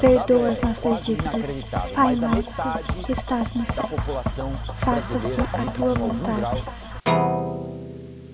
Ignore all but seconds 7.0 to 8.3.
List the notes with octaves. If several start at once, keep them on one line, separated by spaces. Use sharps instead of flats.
E2 C3 G3 B3 G#4 A#5